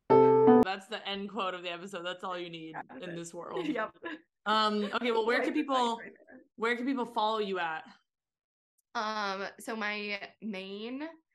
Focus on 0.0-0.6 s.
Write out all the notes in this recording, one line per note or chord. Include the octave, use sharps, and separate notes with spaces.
C3 A4
B3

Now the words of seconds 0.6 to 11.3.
That's the end quote of the episode. That's all you need in this world. yep. Um okay, well where can people where can people follow you at? Um so my main